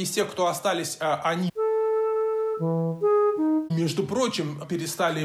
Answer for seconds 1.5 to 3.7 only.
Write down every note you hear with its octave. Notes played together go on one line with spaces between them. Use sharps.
A4
E3
G#4
D#4